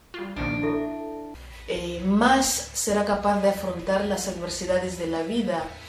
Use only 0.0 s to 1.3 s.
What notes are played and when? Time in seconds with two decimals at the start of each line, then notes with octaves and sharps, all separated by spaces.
0.14 G3 F4
0.36 A#1 D#3 A#3 D4
0.63 E4 A4 E5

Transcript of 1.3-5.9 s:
eh, más será capaz de afrontar las adversidades de la vida,